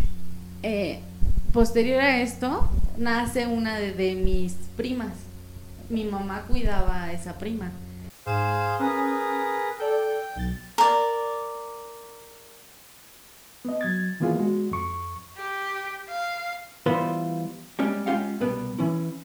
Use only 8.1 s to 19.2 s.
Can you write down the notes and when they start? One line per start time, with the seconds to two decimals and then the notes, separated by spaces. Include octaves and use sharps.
8.26 G#2 G#4 C5 F5 E7
8.79 C#4 G#4 A#4 B4 D#6
9.79 A4 D5 G5
10.36 B1 A6
10.78 A#4 D5
13.65 B3 D#5
13.81 F#3 G#6 A6
14.20 D#3 E3 A#3 B3 F4 G#4
14.37 G#3 F#4
14.71 F2 C#6
15.37 G4
16.09 F5
16.86 E3 G3 B3 F4 B4 C5
17.79 G3 G#3 C#4 G4
18.06 G#3 C#4 F4 G4 F5 F#5
18.41 C2 B2 G3 B3 B4
18.79 E3 C#4 E4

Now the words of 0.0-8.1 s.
Eh, posterior a esto, nace una de, de mis primas. Mi mamá cuidaba a esa prima.